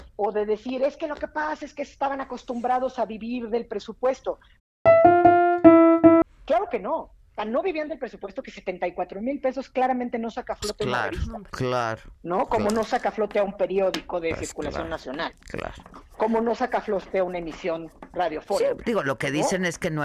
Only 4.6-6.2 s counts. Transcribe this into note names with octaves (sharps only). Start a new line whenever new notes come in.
E5
F4
F4
E4
E4